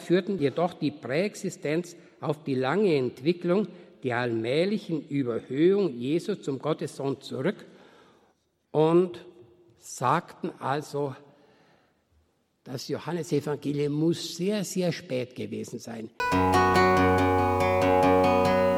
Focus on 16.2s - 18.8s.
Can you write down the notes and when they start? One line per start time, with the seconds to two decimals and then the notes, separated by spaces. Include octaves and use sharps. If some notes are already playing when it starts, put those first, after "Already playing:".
Already playing: B4
16.32 F#2
16.53 B3 F#4
16.74 F#3 F#4
16.97 F#2
17.18 F#2
17.38 B3
17.60 F#3
17.82 F#2
18.03 F#2
18.24 B3
18.45 F#3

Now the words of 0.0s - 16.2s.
führten jedoch die Präexistenz auf die lange Entwicklung der allmählichen Überhöhung Jesu zum Gottessohn zurück und sagten also, das Johannesevangelium muss sehr, sehr spät gewesen sein.